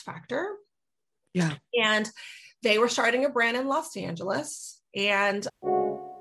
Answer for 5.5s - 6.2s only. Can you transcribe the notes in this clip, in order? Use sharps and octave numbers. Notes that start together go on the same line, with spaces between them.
D2 C#3 G#3 F#4